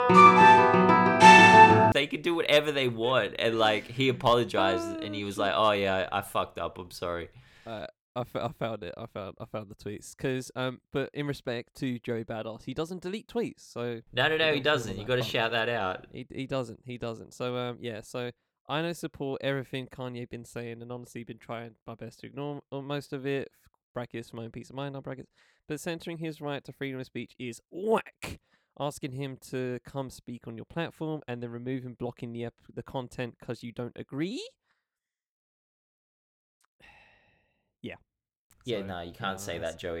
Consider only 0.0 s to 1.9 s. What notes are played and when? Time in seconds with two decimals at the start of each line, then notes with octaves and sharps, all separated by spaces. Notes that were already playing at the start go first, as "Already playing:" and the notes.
Already playing: B3
0.09 F#3
0.15 D6
0.25 E4
0.36 G4 A5
0.58 B3
0.74 F#3
0.89 E4
1.06 G4
1.21 F#3 A5
1.38 A2
1.53 A3
1.70 A2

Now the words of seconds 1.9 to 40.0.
They can do whatever they want." And like he apologized, and he was like, "Oh yeah, I, I fucked up. I'm sorry." Uh, I, f- I found it. I found I found the tweets because um, but in respect to Joey Badass, he doesn't delete tweets. So No, no, no, he doesn't. You got to shout that out. He he doesn't. He doesn't. So um yeah. So I know support everything Kanye been saying, and honestly been trying my best to ignore most of it. Brackets for my own peace of mind, not brackets. But centering his right to freedom of speech is whack. Asking him to come speak on your platform and then removing blocking the ep- the content because you don't agree. yeah. Yeah, So, no, you can't uh, say that, Joey.